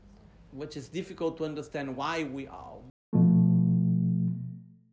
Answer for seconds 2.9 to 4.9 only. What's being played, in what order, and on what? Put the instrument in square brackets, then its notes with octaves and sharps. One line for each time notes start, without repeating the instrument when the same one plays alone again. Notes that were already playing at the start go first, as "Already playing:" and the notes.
[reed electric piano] B2 F3 A3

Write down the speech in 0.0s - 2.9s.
which is difficult to understand why we are.